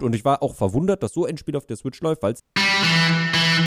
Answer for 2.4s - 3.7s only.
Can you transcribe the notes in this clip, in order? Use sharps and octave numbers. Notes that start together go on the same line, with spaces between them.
G3
E3
E3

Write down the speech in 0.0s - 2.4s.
Und ich war auch verwundert, dass so ein Spiel auf der Switch läuft, weil es